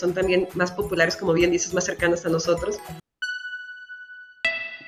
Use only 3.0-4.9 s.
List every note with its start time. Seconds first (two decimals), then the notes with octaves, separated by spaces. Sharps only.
3.22 F#6
4.45 E5